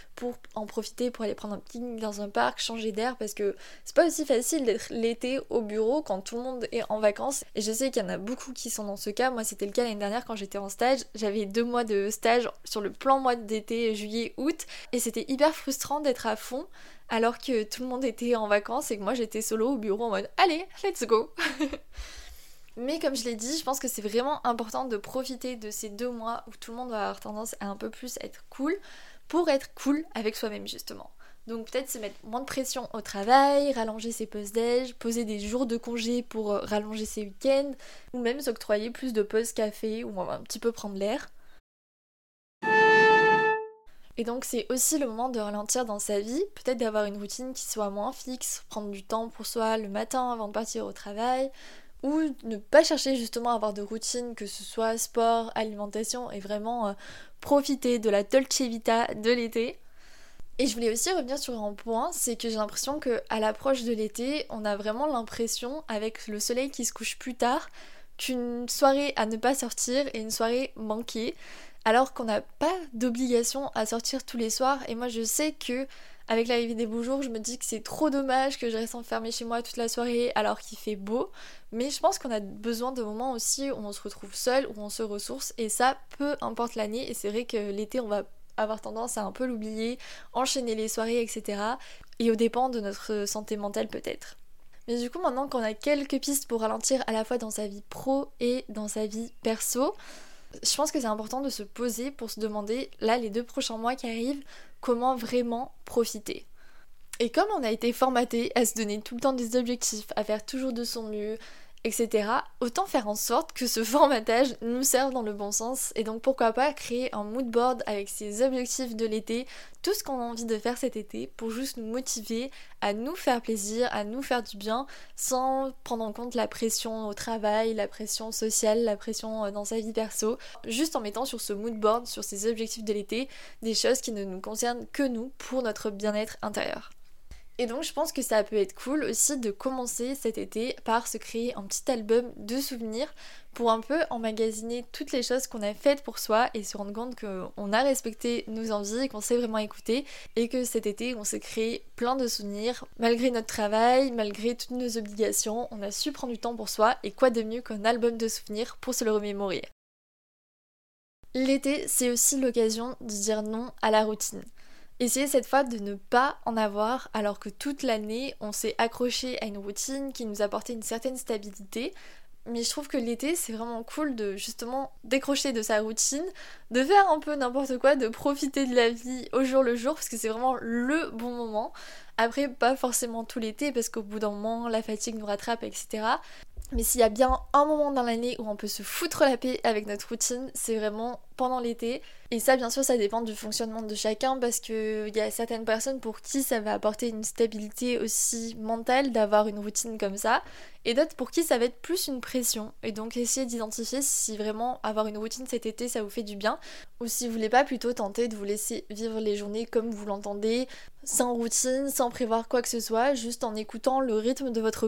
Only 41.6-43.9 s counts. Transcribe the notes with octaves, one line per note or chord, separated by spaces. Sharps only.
A4 A5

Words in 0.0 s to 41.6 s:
pour en profiter pour aller prendre un pique dans un parc, changer d'air parce que c'est pas aussi facile d'être l'été au bureau quand tout le monde est en vacances. Et je sais qu'il y en a beaucoup qui sont dans ce cas. Moi, c'était le cas l'année dernière quand j'étais en stage. J'avais deux mois de stage sur le plan mois d'été, juillet, août. Et c'était hyper frustrant d'être à alors que tout le monde était en vacances et que moi j'étais solo au bureau en mode allez, let's go Mais comme je l'ai dit, je pense que c'est vraiment important de profiter de ces deux mois où tout le monde va avoir tendance à un peu plus être cool pour être cool avec soi-même justement. Donc peut-être se mettre moins de pression au travail, rallonger ses pauses déj, poser des jours de congé pour euh, rallonger ses week-ends, ou même s'octroyer plus de pauses café ou un petit peu prendre l'air.